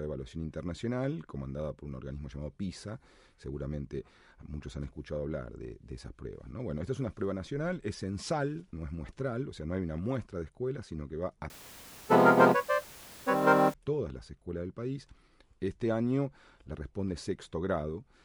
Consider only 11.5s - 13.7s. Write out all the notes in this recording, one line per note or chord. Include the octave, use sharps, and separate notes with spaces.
C3 F3 G#3 B3 A4 B4
G#4 A#4
A#4 C5
B4 C#5
C5 D5
D#3 G3 C4 B4 C#5
A#4 C5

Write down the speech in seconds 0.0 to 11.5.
de evaluación internacional comandada por un organismo llamado PISA. Seguramente muchos han escuchado hablar de, de esas pruebas, ¿no? Bueno, esta es una prueba nacional, es censal, no es muestral, o sea, no hay una muestra de escuelas, sino que va a